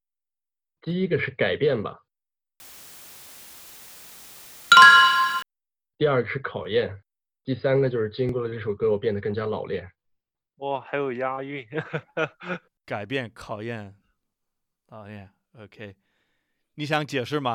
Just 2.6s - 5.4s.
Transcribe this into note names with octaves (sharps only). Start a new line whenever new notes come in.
F6
C6
G#6